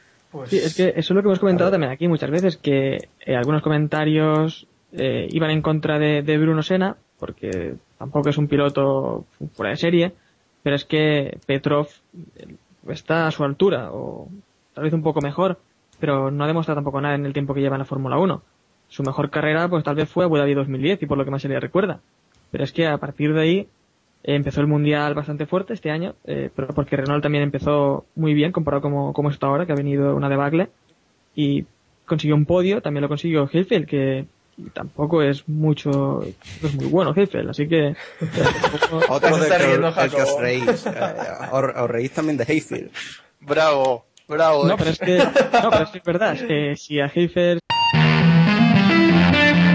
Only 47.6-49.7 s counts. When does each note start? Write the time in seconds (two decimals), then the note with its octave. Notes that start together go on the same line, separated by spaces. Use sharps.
47.70 A#5
47.94 D#2
48.22 E3
48.47 G#3
48.59 A#3
48.75 G3
48.89 E4
49.10 F2
49.33 D4
49.54 F2